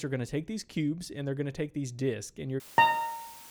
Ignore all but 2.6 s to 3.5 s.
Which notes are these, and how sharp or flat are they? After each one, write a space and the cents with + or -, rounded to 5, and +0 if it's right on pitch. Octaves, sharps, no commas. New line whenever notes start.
A#5 -20